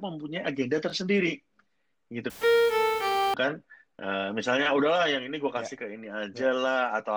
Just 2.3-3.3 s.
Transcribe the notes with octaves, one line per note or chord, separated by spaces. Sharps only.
A#4
A4
G4